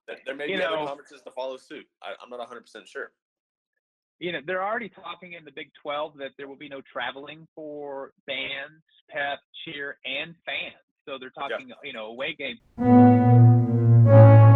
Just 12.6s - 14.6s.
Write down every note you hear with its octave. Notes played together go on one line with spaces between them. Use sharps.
A2 B3
A#2
A#2
A2 C#4